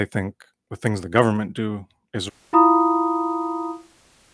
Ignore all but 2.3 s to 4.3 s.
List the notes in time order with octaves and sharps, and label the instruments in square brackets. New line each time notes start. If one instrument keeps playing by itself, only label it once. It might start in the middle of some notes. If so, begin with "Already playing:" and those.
[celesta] E4 F4 F5 A#5 B5 D#6